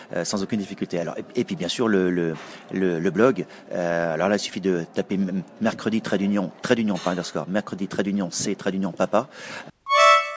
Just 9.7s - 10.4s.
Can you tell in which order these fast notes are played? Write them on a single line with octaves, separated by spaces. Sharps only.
C#6 D5 E5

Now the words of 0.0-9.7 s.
sans aucune difficulté. Alors et, puis bien sûr le blog. alors là il suffit de taper mercredi trait d'union trait d'union pas underscore mercredi trait d'union c trait d'union papa.